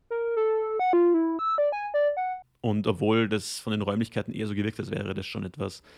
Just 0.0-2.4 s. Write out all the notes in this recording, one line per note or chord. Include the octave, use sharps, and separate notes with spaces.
A#4
A4
F#5
F4
E4
E6
D5
G#5
D5
F#5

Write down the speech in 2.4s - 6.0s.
Und obwohl das von den Räumlichkeiten eher so gewirkt, als wäre das schon etwas,